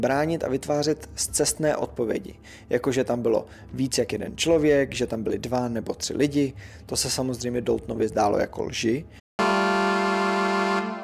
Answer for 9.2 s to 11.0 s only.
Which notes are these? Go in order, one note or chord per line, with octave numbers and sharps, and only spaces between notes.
G3 A3 F4